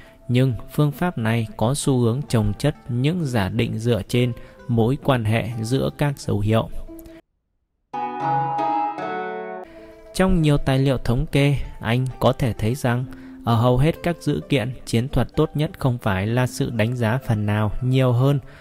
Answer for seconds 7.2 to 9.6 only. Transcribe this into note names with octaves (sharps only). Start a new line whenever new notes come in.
B3 F#4 G#5
C#3 E3 A#5
D#4 E4 G#4
F#3 A3 F#5